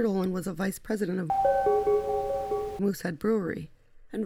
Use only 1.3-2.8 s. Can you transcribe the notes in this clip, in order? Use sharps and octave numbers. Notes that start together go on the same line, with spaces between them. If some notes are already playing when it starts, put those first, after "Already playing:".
Already playing: G5
C#5
G#4
G#4
G5
C#5
G#4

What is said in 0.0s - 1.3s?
Oland was a vice president of